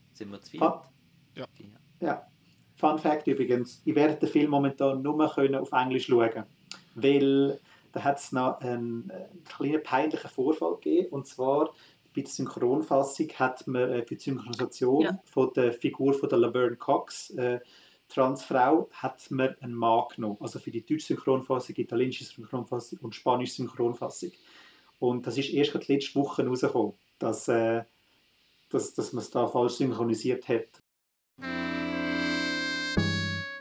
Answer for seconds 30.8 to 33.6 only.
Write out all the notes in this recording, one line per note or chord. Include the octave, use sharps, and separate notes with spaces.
F2 C4 D4 E4
C5
G2 E3 G#3 C#5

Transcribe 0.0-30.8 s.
Sind wir zu vier? Ja. ja. Fun Fact übrigens, ich werde den Film momentan nur können auf Englisch schauen, weil da hat es noch einen, einen, kleinen peinlichen Vorfall gegeben. Und zwar bei der Synchronfassung hat man äh, für die Synchronisation ja. von der Figur von der Laverne Cox, äh, Transfrau, hat man einen Mann genommen. Also für die deutsche Synchronfassung, italienische Synchronfassung und spanische Synchronfassung. Und das ist erst gerade letzte Woche rausgekommen, dass, äh, dass, dass man es da falsch synchronisiert hat.